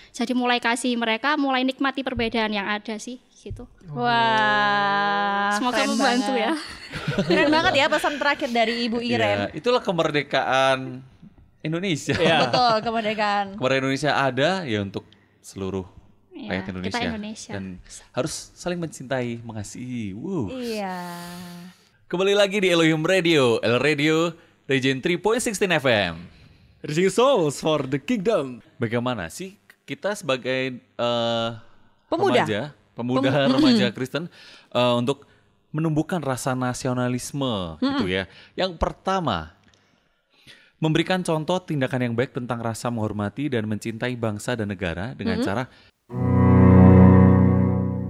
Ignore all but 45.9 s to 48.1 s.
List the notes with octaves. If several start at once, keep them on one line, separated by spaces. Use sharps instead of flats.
F#2 B2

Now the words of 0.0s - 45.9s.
Jadi mulai kasih mereka mulai nikmati perbedaan yang ada sih gitu. Wah. Semoga keren membantu banget. ya. Keren banget ya pesan terakhir dari Ibu Iren. itulah kemerdekaan Indonesia. Iya. Betul, kemerdekaan. Kemerdekaan Indonesia ada ya untuk seluruh Iya, rakyat kita Indonesia. Indonesia. dan harus saling mencintai, mengasihi. Wuh. Iya. Kembali lagi di Elohim Radio, El Radio Region 3.16 FM. Reaching souls for the kingdom. Bagaimana sih kita sebagai eh, Pemuda. remaja, pemuda remaja Kristen eh, untuk menumbuhkan rasa nasionalisme gitu ya. Yang pertama, memberikan contoh tindakan yang baik tentang rasa menghormati dan mencintai bangsa dan negara dengan cara